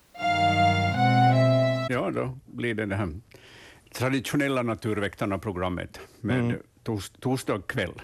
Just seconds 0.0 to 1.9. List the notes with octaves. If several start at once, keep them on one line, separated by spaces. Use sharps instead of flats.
G2 D#3 F#3 F5
B2 G#3 C4 F#5
E5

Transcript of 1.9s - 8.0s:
ja, då blir det det här traditionella Naturväktarna-programmet med Mm. Tors, torsdag kväll.